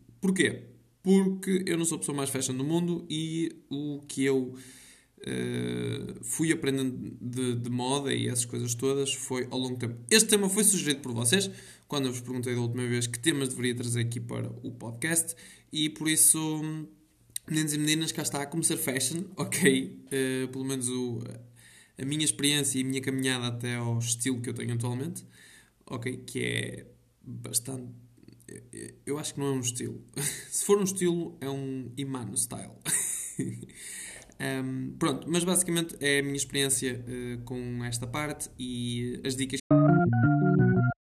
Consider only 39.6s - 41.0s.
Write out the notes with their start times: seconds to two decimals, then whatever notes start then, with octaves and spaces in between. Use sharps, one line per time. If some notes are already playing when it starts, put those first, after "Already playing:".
39.71 D3 D#5
39.88 F3 F5
40.06 A#2
40.13 F#5
40.23 D3 F5
40.41 F#3
40.58 B2 F#5
40.76 B2 F5